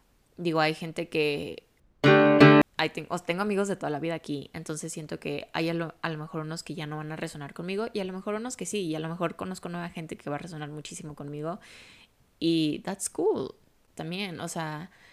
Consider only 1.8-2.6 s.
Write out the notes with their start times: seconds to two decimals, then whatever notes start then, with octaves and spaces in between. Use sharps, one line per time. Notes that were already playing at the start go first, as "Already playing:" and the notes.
2.04 D3 A3 G4
2.40 D3 A3 G4